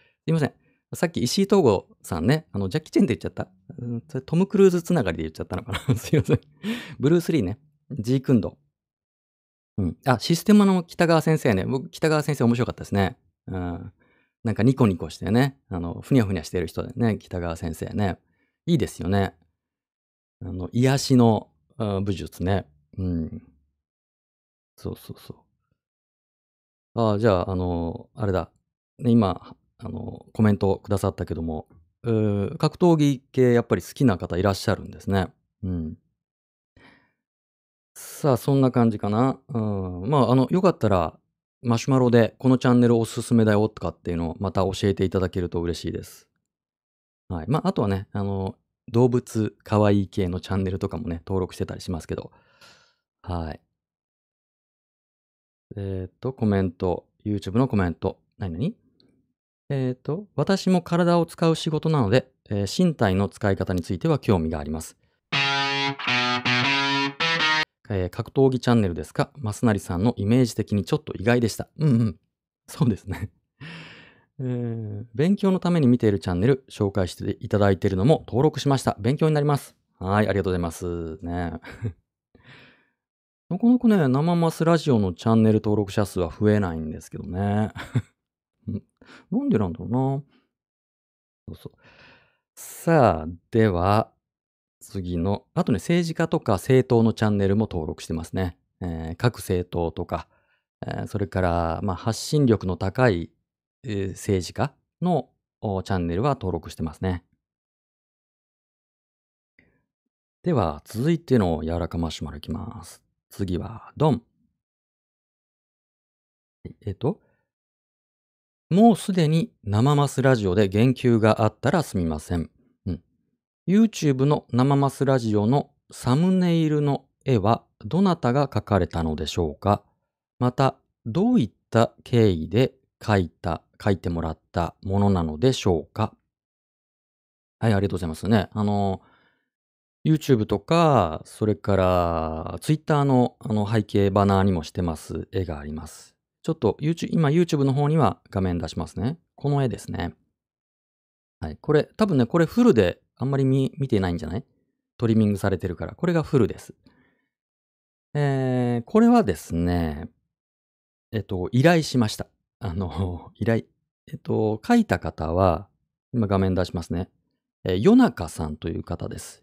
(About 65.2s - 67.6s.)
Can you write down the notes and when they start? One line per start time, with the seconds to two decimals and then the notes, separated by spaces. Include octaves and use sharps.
65.34 C#3
66.08 B2
66.46 B2
66.65 C#3
67.21 E3
67.40 D#3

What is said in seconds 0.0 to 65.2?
いません。さっき石井東郷さんね、あの、ジャッキー・チェンって言っちゃった。トム・クルーズつながりで言っちゃったのかな すいません。ブルース・リーね。ジークンド。うん。あ、システムの北川先生ね。僕、北川先生面白かったですね。うん。なんかニコニコしてね。あの、ふにゃふにゃしてる人でね。北川先生ね。いいですよね。あの、癒しの武術ね。うん。そうそうそう。ああ、じゃあ、あの、あれだ。今、あの、コメントくださったけども、格闘技系やっぱり好きな方いらっしゃるんですね。うん。さあ、そんな感じかな。うん。まあ、あの、よかったら、マシュマロでこのチャンネルおすすめだよとかっていうのをまた教えていただけると嬉しいです。はい。まあ、あとはね、あの、動物可愛い系のチャンネルとかもね、登録してたりしますけど。はい。えっ、と、コメント、YouTube のコメント。何？々えっ、と、私も体を使う仕事なので、えー、身体の使い方については興味があります。